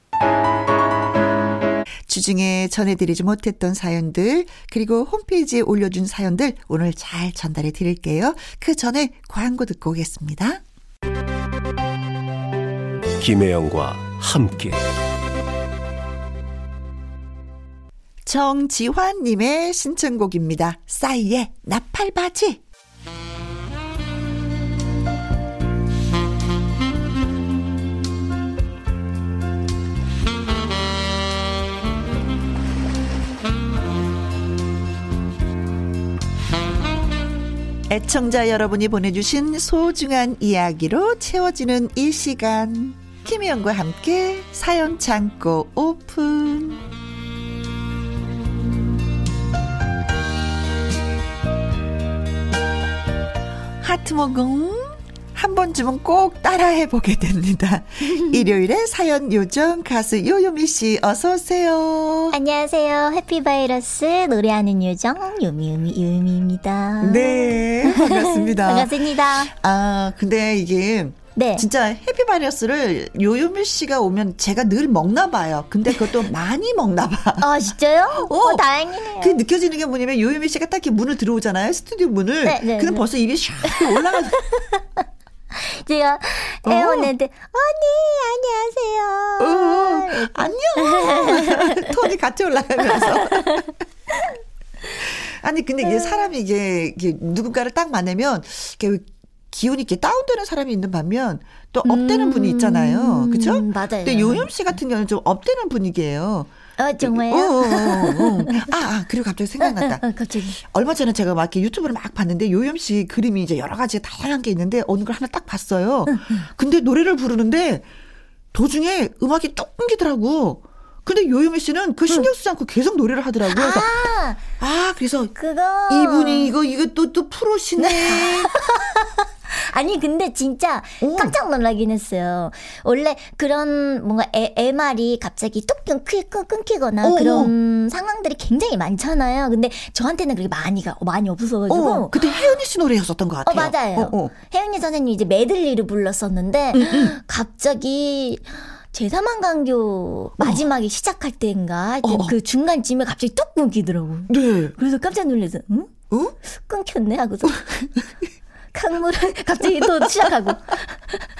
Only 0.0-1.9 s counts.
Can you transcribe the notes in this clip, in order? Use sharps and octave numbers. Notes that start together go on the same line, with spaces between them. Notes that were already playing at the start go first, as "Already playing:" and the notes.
A5
G#2 G#3 C#4 E4 G#5
B5
G#2 G#3 C#4 E4 C#6
C#6
B5
B5
G#2 G#3 C#4 E4
G#3 C#4 E4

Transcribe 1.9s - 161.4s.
주중에 전해드리지 못했던 사연들, 그리고 홈페이지에 올려준 사연들 오늘 잘 전달해 드릴게요. 그 전에 광고 듣고 오겠습니다. 김혜영과 함께. 정지환님의 신청곡입니다. 싸이의 나팔바지. 애청자 여러분이 보내주신 소중한 이야기로 채워지는 이 시간. 김희영과 함께 사연 창고 오픈. 하트 모공 한 번쯤은 꼭 따라해 보게 됩니다. 일요일에 사연 요정 가수 요요미 씨 어서 오세요. 안녕하세요. 해피바이러스 노래하는 요정 요미요미 요미입니다. 네, 반갑습니다. 반갑습니다. 아, 근데 이게 네. 진짜 해피바이러스를 요요미 씨가 오면 제가 늘 먹나 봐요. 근데 그것도 많이 먹나 봐. 아, 진짜요? 어, 어 다행이네요. 그 느껴지는 게 뭐냐면 요요미 씨가 딱히 문을 들어오잖아요. 스튜디오 문을. 네, 네, 그럼 네. 벌써 입이 샥 올라가. 제가 애원한테 어. 언니 안녕하세요. 어, 안녕. 톤이 같이 올라가면서. 아니 근데 이게 사람이 이게, 이게 누군가를 딱 만나면 이렇게 기운이 이렇게 다운되는 사람이 있는 반면 또 업되는 음, 분이 있잖아요. 그죠? 맞아요. 근데 요염 씨 같은 경우는 좀 업되는 분위기예요. 어, 정말요? 어, 어, 어, 어. 아, 아, 그리고 갑자기 생각났다. 어, 어, 갑자기. 얼마 전에 제가 막 이렇게 유튜브를 막 봤는데 요염 씨 그림이 이제 여러 가지 다양한 게 있는데 어느 걸 하나 딱 봤어요. 근데 노래를 부르는데 도중에 음악이 뚝 끊기더라고. 근데 요요미 씨는 그 신경 쓰지 않고 계속 노래를 하더라고요. 그래서 아, 아 그래서 그거 이분이 이거 이거 또 또 프로시네. 아니 근데 진짜 오. 깜짝 놀라긴 했어요. 원래 그런 뭔가 애, 애 말이 갑자기 뚝 끊기, 끊기거나 오. 그런 상황들이 굉장히 많잖아요. 근데 저한테는 그렇게 많이가 많이 없어가지고. 어, 그때 혜은이 씨 노래였었던 것 같아요. 어, 맞아요. 어, 어. 혜은이 선생님 이제 메들리를 불렀었는데 음, 음. 갑자기 제3한 강교 마지막에 어. 시작할 때인가 하여튼 어. 그 중간쯤에 갑자기 뚝 끊기더라고. 네. 그래서 깜짝 놀라서 응? 어? 끊겼네 하고서 강물을 갑자기 또 시작하고